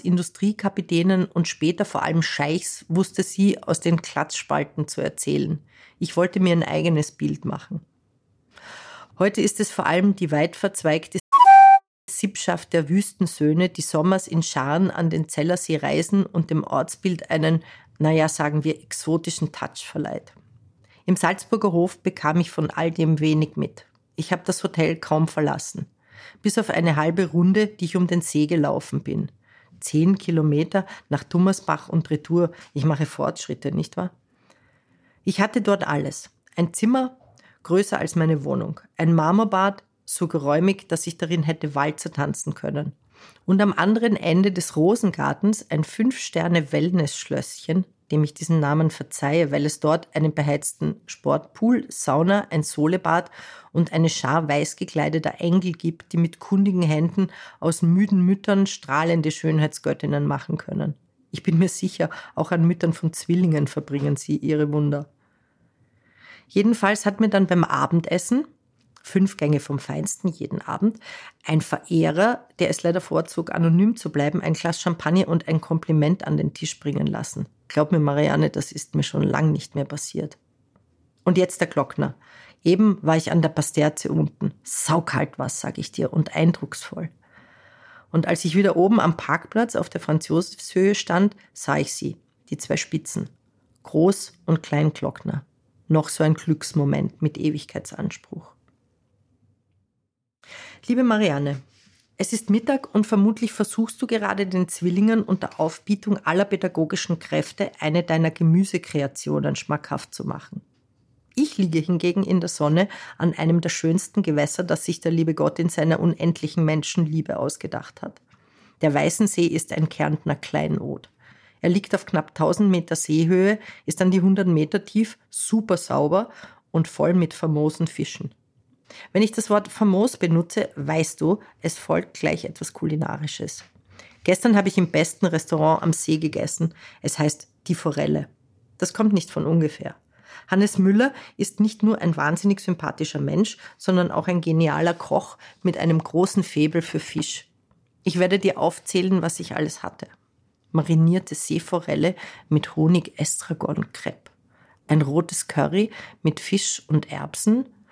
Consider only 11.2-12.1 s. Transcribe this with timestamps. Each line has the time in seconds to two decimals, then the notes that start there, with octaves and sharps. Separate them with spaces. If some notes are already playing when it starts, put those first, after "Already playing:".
11.33 C#6
11.39 B5
11.46 G5